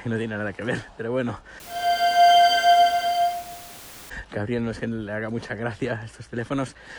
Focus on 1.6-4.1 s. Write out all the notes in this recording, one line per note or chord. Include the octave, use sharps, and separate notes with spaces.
F5 G6